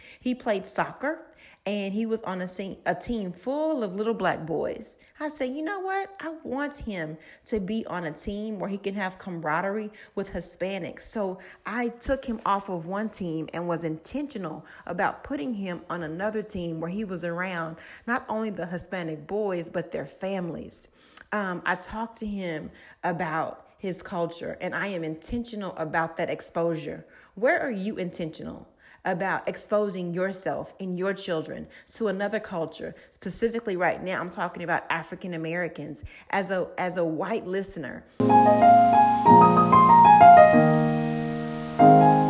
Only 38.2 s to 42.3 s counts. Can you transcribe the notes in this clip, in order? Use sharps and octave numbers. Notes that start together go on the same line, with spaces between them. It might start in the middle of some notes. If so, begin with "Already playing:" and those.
Already playing: A#2 G#3 C4
G#5
D#5
F5
G#5
A#2 F3 G#3 A#5
D#6
D#6
C6
A#5
G#5
F5
D#5
D#3 A#3
D#3 G#3 C4 F5
G#5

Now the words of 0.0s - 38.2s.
He played soccer and he was on a, scene, a team full of little black boys. I said, you know what? I want him to be on a team where he can have camaraderie with Hispanics. So I took him off of one team and was intentional about putting him on another team where he was around not only the Hispanic boys, but their families. Um, I talked to him about his culture and I am intentional about that exposure. Where are you intentional? about exposing yourself and your children to another culture. Specifically right now, I'm talking about African Americans as a, as a white listener.